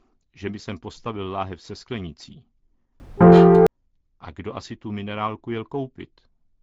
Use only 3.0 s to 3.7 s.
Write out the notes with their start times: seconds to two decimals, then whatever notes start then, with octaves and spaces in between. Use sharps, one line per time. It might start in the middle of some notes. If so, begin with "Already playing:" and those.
3.21 F3 G4 A4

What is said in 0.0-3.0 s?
že by jsem postavil láhev se sklenicí.